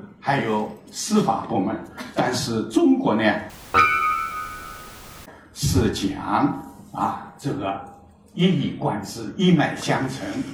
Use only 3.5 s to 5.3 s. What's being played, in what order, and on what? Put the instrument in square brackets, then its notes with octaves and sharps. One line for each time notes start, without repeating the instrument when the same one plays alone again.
[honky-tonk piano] D#6 E6 F#6 C#7 D7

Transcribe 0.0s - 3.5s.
还有司法部门，但是中国呢